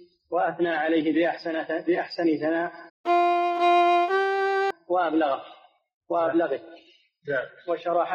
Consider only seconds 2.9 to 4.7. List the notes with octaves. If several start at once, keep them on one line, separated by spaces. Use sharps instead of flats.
F4
F4
G4